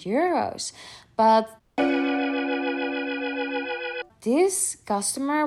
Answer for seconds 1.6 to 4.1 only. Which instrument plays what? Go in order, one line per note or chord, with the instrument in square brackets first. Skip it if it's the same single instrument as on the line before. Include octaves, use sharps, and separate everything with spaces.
[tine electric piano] C#4 [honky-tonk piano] F4 D5 F#5 [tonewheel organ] B4 G#5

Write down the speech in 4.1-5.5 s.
this customer